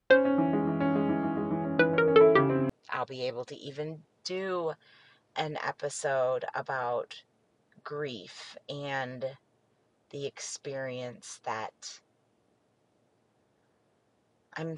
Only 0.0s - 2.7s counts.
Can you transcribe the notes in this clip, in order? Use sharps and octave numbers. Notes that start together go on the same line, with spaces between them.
C#4 C5
C#4
E3
G#3
E3
C#4
G#3
E3
E3
G#3
E3
C#4
E3 B4
C#4 A#4
C#4
E4 A4
C#3 G4
C4